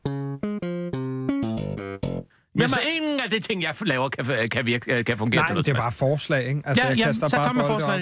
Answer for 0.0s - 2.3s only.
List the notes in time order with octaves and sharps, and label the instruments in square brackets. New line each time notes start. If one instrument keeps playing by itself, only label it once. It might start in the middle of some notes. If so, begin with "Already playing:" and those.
[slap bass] C#3
G#3
F3
C3
C#4
A2
G1
G2
F1